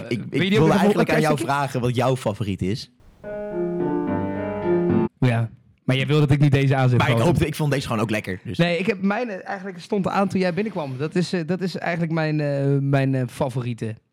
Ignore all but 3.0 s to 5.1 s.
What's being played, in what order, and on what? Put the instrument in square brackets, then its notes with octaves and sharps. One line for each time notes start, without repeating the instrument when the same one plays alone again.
[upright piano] G#3
F3
D3
G2
G#3
F3
A2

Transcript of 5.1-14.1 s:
Ja, maar jij wilde dat ik niet deze aanzet. Maar ik, hoopte, ik vond deze gewoon ook lekker. Dus. Nee, ik heb mijn eh, eigenlijk stond aan toen jij binnenkwam. Dat is, eh, dat is eigenlijk mijn, eh, mijn eh, favoriete.